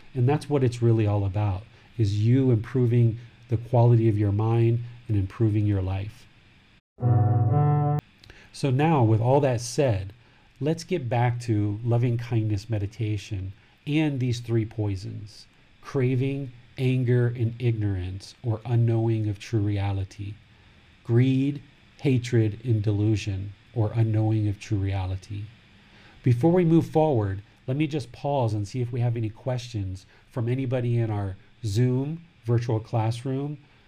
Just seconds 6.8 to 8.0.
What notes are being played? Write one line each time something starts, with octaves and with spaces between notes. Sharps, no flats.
G#2 B2
D3